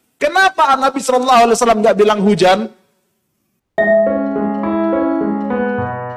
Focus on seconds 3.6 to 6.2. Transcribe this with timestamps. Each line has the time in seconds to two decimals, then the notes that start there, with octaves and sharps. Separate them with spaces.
3.78 G#3 E5
4.06 C#4
4.36 G#3
4.63 E4
4.93 C#4
5.21 G#3
5.50 B3
5.78 B2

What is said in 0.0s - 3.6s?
Kenapa Nabi Shallallahu alaihi wasallam nggak bilang hujan?